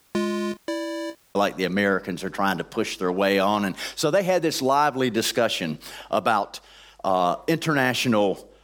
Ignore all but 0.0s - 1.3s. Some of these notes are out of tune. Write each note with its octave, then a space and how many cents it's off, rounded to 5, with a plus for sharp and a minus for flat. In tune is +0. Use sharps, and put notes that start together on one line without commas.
G#3 +0 F4 +0
E4 +0 D5 +0